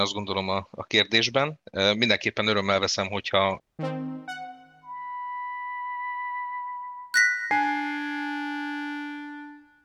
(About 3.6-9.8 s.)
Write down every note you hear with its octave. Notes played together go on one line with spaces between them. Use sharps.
D#3 C4
F#5
B5
F#6 A#6 B6
D4 G#5 C7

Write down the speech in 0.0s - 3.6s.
azt gondolom a, a kérdésben. Mindenképpen örömmel veszem, hogyha